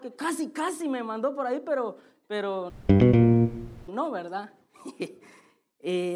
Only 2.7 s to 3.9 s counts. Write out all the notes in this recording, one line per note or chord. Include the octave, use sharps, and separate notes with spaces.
G2
B2
A#2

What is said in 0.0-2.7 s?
que casi, casi me mandó por ahí, pero, pero